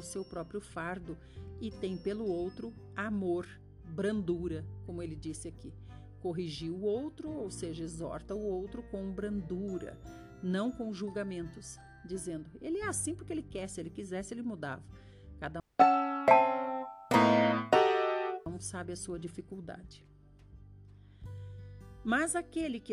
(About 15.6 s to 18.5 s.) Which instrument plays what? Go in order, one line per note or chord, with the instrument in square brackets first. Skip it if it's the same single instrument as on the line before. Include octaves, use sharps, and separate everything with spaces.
[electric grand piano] C#4 E6 [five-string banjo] F#5 A5
[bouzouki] C4 [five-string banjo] E5 [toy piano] G5 A5
[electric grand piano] A2 B3 [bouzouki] A#3 D#4
[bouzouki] F#4 [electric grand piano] G4 A4 D#5 [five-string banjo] A#5